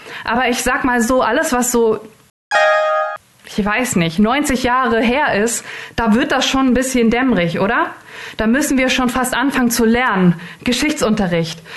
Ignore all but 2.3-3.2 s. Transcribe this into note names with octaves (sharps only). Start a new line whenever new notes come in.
D#5 F5 G5 G#5 G#6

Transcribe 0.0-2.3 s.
Aber ich sag mal so, alles, was so